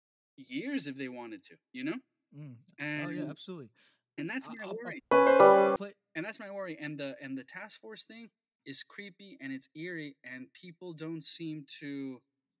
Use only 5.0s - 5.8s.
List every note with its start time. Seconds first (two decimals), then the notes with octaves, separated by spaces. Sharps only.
5.11 C#4 B4
5.27 C5
5.40 G3 B4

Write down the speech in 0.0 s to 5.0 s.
years if they wanted to, you know? Mm. And Oh yeah, absolutely. And that's my I'll, I'll worry.